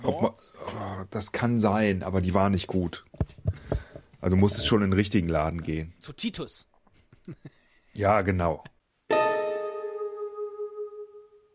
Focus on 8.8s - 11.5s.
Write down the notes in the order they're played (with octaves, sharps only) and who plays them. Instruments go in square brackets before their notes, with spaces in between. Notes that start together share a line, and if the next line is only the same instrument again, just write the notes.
[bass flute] G#4 [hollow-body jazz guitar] A4 D#5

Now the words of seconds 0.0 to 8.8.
ob man, Boards? oh, das kann sein, aber die war nicht gut. Also du musstest schon in den richtigen Laden gehen. Zu Titus. Ja, genau.